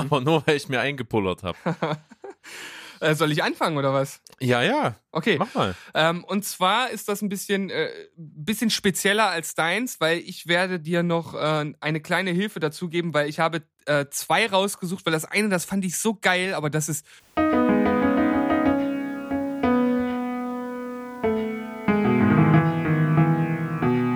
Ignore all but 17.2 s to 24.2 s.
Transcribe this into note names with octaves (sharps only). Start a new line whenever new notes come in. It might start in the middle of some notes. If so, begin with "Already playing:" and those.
D#4
B3
G#3
B3
C#4
D#4
C#4
D#4
C#4
C#4
B3
A3
G#3
B2
G#2
D#3
E3
E3
D#3
E3
B2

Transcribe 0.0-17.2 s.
Aber nur, weil ich mir eingepullert habe. Äh, soll ich anfangen oder was? Ja, ja, Okay. mach mal. Ähm, und zwar ist das ein bisschen, äh, bisschen spezieller als deins, weil ich werde dir noch äh, eine kleine Hilfe dazu geben, weil ich habe äh, zwei rausgesucht, weil das eine, das fand ich so geil, aber das ist